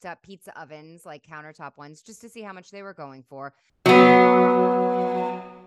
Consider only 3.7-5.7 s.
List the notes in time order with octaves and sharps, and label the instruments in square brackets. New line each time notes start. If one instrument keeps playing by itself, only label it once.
[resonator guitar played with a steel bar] F#3 B3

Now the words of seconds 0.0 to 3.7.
up pizza ovens, like countertop ones, just to see how much they were going for.